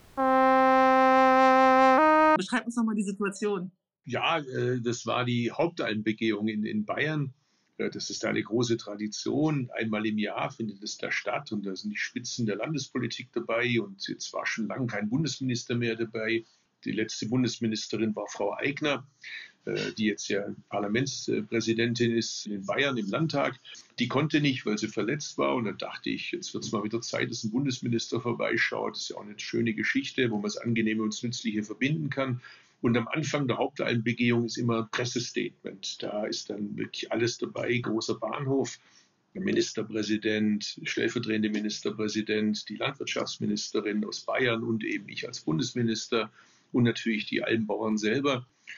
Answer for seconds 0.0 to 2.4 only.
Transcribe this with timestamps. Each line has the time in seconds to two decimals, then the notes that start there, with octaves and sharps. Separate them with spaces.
0.19 C4
1.98 D#4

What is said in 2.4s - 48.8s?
Beschreib uns nochmal die Situation. Ja, äh, das war die Hauptalmbegehung in, in Bayern. Das ist eine große Tradition. Einmal im Jahr findet es da statt und da sind die Spitzen der Landespolitik dabei und jetzt war schon lange kein Bundesminister mehr dabei. Die letzte Bundesministerin war Frau Eigner, äh, die jetzt ja Parlamentspräsidentin ist in Bayern im Landtag. Die konnte nicht, weil sie verletzt war. Und dann dachte ich, jetzt wird es mal wieder Zeit, dass ein Bundesminister vorbeischaut. Das ist ja auch eine schöne Geschichte, wo man das Angenehme und das Nützliche verbinden kann. Und am Anfang der Haupteinbegehung ist immer Pressestatement. Da ist dann wirklich alles dabei, großer Bahnhof. Ministerpräsident, stellvertretende Ministerpräsident, die Landwirtschaftsministerin aus Bayern und eben ich als Bundesminister und natürlich die Almbauern selber.